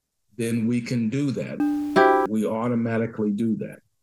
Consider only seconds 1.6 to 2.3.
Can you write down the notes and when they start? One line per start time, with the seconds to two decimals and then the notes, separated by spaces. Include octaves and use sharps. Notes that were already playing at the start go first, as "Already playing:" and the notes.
Already playing: D4
1.96 E4 F#4 G4 C5 G5 B5